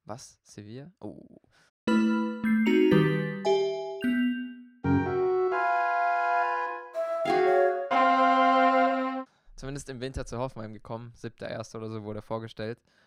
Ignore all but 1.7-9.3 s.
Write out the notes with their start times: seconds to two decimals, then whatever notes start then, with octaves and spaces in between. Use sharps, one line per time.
1.87 A3 E4 B4 B5 F6
2.44 A3 G6 C7
2.66 C4 D#4 F#4 A#5 C#7 F7
2.91 D#3 G3 G4 B4 A6 B6
3.45 G4 E5 G#5
4.01 B3 G6 F7
4.84 F#2 C#3 A#4 G5
5.06 F#4 E5
5.52 F4 B4 F5 G#5
6.95 E5
7.25 F#4 G#4 F5 G5
7.45 C#5
7.91 C4 C5 F5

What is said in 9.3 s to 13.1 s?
Zumindest im Winter zu Hoffenheim gekommen. Siebter, erster oder so wurde er vorgestellt.